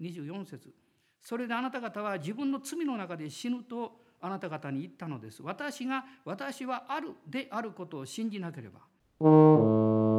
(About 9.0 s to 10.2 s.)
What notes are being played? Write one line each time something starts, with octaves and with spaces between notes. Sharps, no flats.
D#3
A2